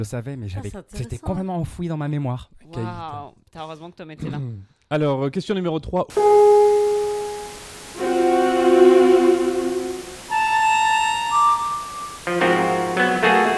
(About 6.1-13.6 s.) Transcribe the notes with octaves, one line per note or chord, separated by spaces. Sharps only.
G#4
C4 F4 F#4
A5 A#5
D6
F3
G#2 F3 C4 F#4 A#4
F#3 B3
A3 A#3 F#4 G#4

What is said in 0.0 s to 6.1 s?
le savais, mais j'avais, c'est intéressant. c'était complètement enfoui dans ma mémoire. Waouh. Putain, heureusement que Tom était là. Alors, euh, question numéro 3.